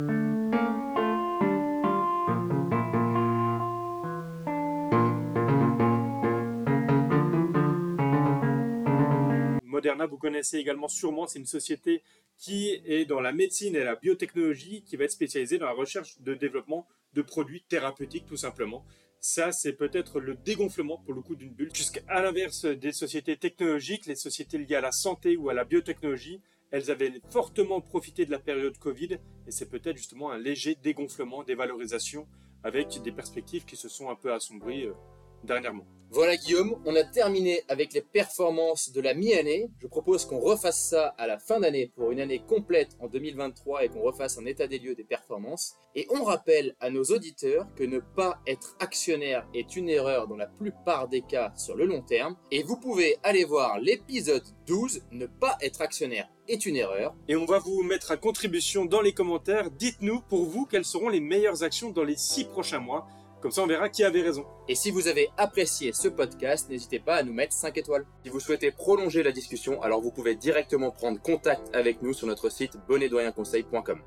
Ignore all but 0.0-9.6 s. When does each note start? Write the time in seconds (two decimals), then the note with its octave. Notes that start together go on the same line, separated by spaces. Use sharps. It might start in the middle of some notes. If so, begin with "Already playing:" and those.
Already playing: D3
0.09 A3
0.52 A#3 C#4
0.96 A3 F4
1.41 G3 D4
1.84 G3 F4
2.27 A#2 F3
2.50 C#3
2.71 A#2 E4
2.93 A#2
3.15 F4
3.60 F4
4.04 E3
4.47 D4
4.91 A#2 E3
5.35 A#2 A#3
5.48 C#3
5.61 A#2
5.79 A#2 C#4
6.23 A#2 A#3
6.67 C#3 A#3
6.89 C#3
7.10 D3 F3
7.33 E3
7.54 D3 F3
7.99 C#3 C#4
8.12 D3
8.26 C#3
8.42 C#3 A#3
8.86 C#3 D4
8.99 D3
9.11 C#3
9.30 A#3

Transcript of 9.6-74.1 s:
Moderna, vous connaissez également sûrement, c'est une société qui est dans la médecine et la biotechnologie, qui va être spécialisée dans la recherche de développement de produits thérapeutiques tout simplement. Ça, c'est peut-être le dégonflement pour le coup d'une bulle. Jusqu'à l'inverse des sociétés technologiques, les sociétés liées à la santé ou à la biotechnologie, elles avaient fortement profité de la période Covid et c'est peut-être justement un léger dégonflement des valorisations avec des perspectives qui se sont un peu assombries euh, dernièrement. Voilà Guillaume, on a terminé avec les performances de la mi-année. Je propose qu'on refasse ça à la fin d'année pour une année complète en 2023 et qu'on refasse un état des lieux des performances. Et on rappelle à nos auditeurs que ne pas être actionnaire est une erreur dans la plupart des cas sur le long terme. Et vous pouvez aller voir l'épisode 12, ne pas être actionnaire est une erreur. Et on va vous mettre à contribution dans les commentaires. Dites-nous pour vous quelles seront les meilleures actions dans les six prochains mois. Comme ça, on verra qui avait raison. Et si vous avez apprécié ce podcast, n'hésitez pas à nous mettre 5 étoiles. Si vous souhaitez prolonger la discussion, alors vous pouvez directement prendre contact avec nous sur notre site bonnetdoyenconseil.com.